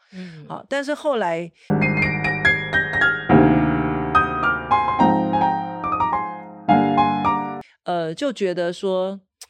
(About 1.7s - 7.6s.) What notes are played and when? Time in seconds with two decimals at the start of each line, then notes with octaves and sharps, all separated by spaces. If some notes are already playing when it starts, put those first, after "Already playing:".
Already playing: G#1 G#2 G3 D4
1.82 C7 D#7
1.97 C7
2.02 A#6 D7
2.24 A#6 D7
2.45 G#6 C7
2.73 G6 A#6
2.93 A#6
3.01 F6 G#6
3.29 D2 C3 D#3 A#3
4.15 D#6 G6
4.43 D6 F6
4.71 G#5 C6
4.88 C6
4.99 G#2 F3 C4 D#4 G5 A#5
5.33 G#5
5.41 G5 A#5
5.84 D6
5.92 D#6
6.00 A#5 D6
6.12 G#5 C6
6.68 G2 D3 G3 A#3 D4 F5 G#5
6.97 G#5 C6
7.25 A#5 D6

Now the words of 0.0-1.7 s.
嗯，好，但是后来